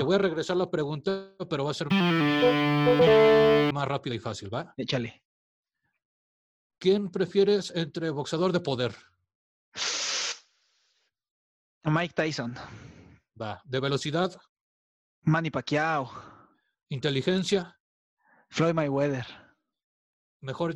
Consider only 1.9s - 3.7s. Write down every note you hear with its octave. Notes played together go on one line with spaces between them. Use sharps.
G3
F3
E3
D3
B3
B3
E3 B3
D3 A3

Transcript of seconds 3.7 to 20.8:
más rápida y fácil, ¿va? échale. ¿Quién prefieres entre boxeador de poder? Mike Tyson, Va. ¿De velocidad? Manny Pacquiao, ¿Inteligencia? Floyd Mayweather, ¿Mejor